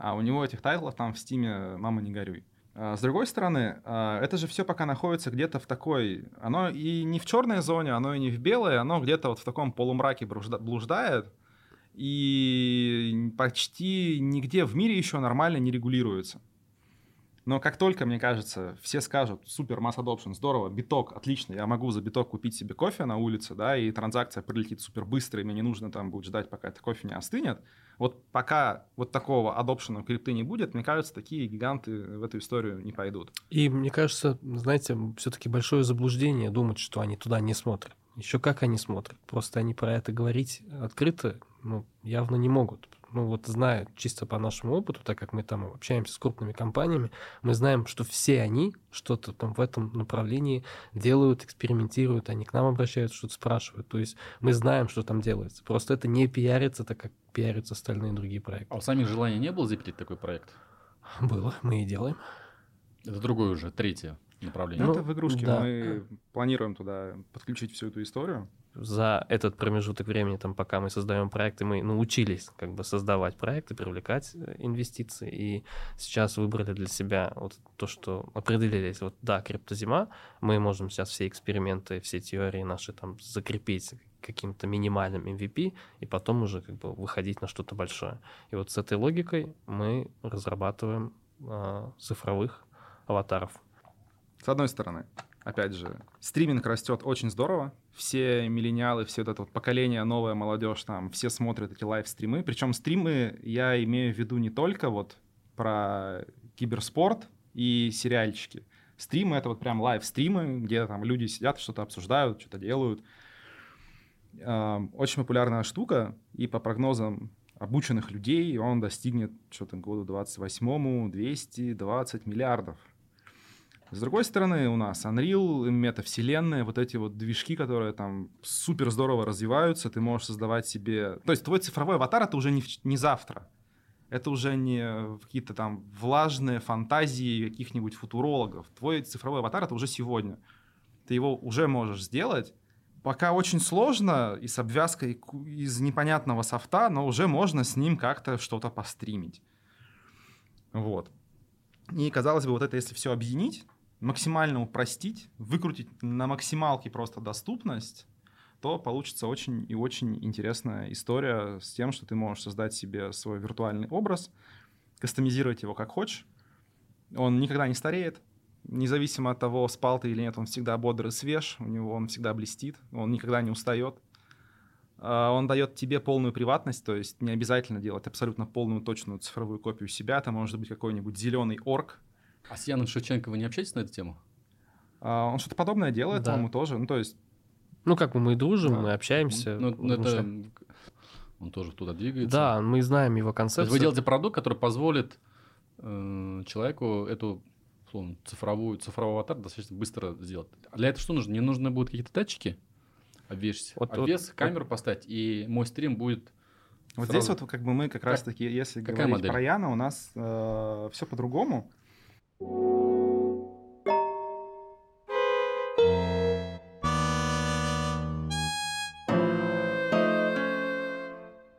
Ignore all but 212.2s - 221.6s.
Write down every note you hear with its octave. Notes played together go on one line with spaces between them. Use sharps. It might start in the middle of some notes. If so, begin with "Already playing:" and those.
F#2 A3 B3 F#4
G4 D#5 A#5
G#4 B4 C5
F2 A#4 E5
D#2 B3 D5 D6
G#5
A1 E3 F3 C5
F3 A3 D#4 D#5
C#4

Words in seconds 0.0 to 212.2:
А у него этих title ов там в Steam е «Мама, не горюй». А С другой стороны, а, это же все пока находится где-то в такой... Оно и не в черной зоне, оно и не в белой, оно где-то вот в таком полумраке блуждает, и почти нигде в мире еще нормально не регулируется. Но как только, мне кажется, все скажут, супер, масс adoption, здорово, биток, отлично, я могу за биток купить себе кофе на улице, да, и транзакция прилетит супер быстро, и мне не нужно там будет ждать, пока это кофе не остынет. Вот пока вот такого адопшена крипты не будет, мне кажется, такие гиганты в эту историю не пойдут. И мне кажется, знаете, все-таки большое заблуждение думать, что они туда не смотрят. Еще как они смотрят. Просто они про это говорить открыто ну, явно не могут. Ну вот зная чисто по нашему опыту, так как мы там общаемся с крупными компаниями, мы знаем, что все они что-то там в этом направлении делают, экспериментируют, они к нам обращаются, что-то спрашивают. То есть мы знаем, что там делается. Просто это не пиарится, так как пиарятся остальные другие проекты. А у самих желания не было запилить такой проект? Было, мы и делаем. Это другое уже, третье направление. Ну, это в игрушке, да. мы планируем туда подключить всю эту историю. за этот промежуток времени, там, пока мы создаем проекты, мы научились как бы создавать проекты, привлекать э, инвестиции, и сейчас выбрали для себя вот то, что определились, вот да, криптозима, мы можем сейчас все эксперименты, все теории наши там закрепить каким-то минимальным MVP, и потом уже как бы выходить на что-то большое. И вот с этой логикой мы разрабатываем а, цифровых аватаров. С одной стороны, опять же, стриминг растет очень здорово. Все миллениалы, все это вот поколение, новая молодежь, там, все смотрят эти live-стримы. Причем стримы я имею в виду не только вот про киберспорт и сериальчики. Стримы— это вот прям live-стримы, где там люди сидят, что-то обсуждают, что-то делают. Эм, Очень популярная штука, и по прогнозам обученных людей он достигнет что-то к году 28-му 220 миллиардов. С другой стороны, у нас Unreal, метавселенная, вот эти вот движки, которые там супер здорово развиваются, ты можешь создавать себе... То есть твой цифровой аватар— это уже не, не завтра. Это уже не какие-то там влажные фантазии каких-нибудь футурологов. Твой цифровой аватар— это уже сегодня. Ты его уже можешь сделать. Пока очень сложно и с обвязкой из непонятного софта, но уже можно с ним как-то что-то постримить. Вот. И, казалось бы, вот это если все объединить, максимально упростить, выкрутить на максималке просто доступность, то получится очень и очень интересная история с тем, что ты можешь создать себе свой виртуальный образ, кастомизировать его как хочешь. Он никогда не стареет, независимо от того, спал ты или нет, он всегда бодр и свеж, у него он всегда блестит, он никогда не устает. А, Он дает тебе полную приватность, то есть не обязательно делать абсолютно полную точную цифровую копию себя. Это может быть какой-нибудь зеленый орк. А с Яном Шевченко вы не общаетесь на эту тему? А, Он что-то подобное делает, Да. по-моему, тоже. Ну, то есть, Ну, как бы мы дружим, Да. мы общаемся. Ну, ну, это... размышляем. Он тоже туда двигается. Да, мы знаем его То есть концепцию. вы делаете продукт, который позволит э, человеку эту условно, цифровую, цифровой аватар достаточно быстро сделать. А для этого что нужно? Не нужно будут какие-то датчики обвесить, Вот- вот- обвес, вот- камеру поставить, и мой стрим будет Вот Сразу. здесь вот как бы мы как, раз таки, если какая говорить модель? про Яна, у нас все по-другому,